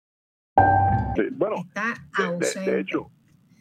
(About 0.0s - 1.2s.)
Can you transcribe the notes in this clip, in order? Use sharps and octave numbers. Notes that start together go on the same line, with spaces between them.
B1 G2 D4 G5
C2 A#2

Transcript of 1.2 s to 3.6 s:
está ausente. De, hecho,